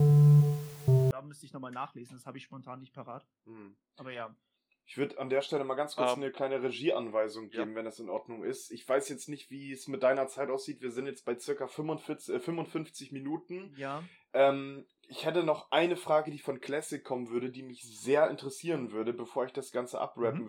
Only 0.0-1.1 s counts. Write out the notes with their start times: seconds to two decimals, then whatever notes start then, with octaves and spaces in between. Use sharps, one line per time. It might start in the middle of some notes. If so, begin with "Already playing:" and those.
Already playing: D3
0.88 C3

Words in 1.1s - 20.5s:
Da müsste ich nochmal nachlesen, das habe ich spontan nicht parat. Hm. Aber ja. Ich würde an der Stelle mal ganz kurz Ähm, eine kleine Regieanweisung ja. geben, wenn das in Ordnung ist. Ich weiß jetzt nicht, wie es mit deiner Zeit aussieht. Wir sind jetzt bei circa 45, äh, 55 Minuten. Ja. Ähm, ich hätte noch eine Frage, die von Classic kommen würde, die mich sehr interessieren würde, bevor ich das Ganze abrappen Mhm.